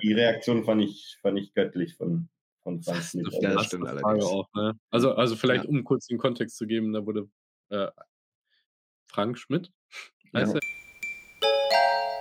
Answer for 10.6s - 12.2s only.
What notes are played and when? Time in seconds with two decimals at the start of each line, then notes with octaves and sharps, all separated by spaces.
10.62 D7
11.03 D7
11.42 A4 C#5 G#5
11.71 E5 F5 G5 A#5 G6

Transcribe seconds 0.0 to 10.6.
Äh, die Reaktion fand ich, fand ich göttlich von, von Frank Schmidt. Ja, das stimmt allerdings. Auch, ne? also, also vielleicht, ja. um kurz den Kontext zu geben, da wurde äh, Frank Schmidt, heißt ja.